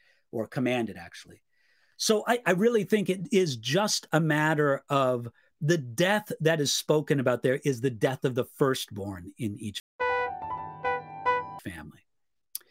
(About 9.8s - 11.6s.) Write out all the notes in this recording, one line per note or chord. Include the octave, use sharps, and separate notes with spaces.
B4 A5
G5
F#5
G5
A5
B5
A5
B4 G5
B4 B5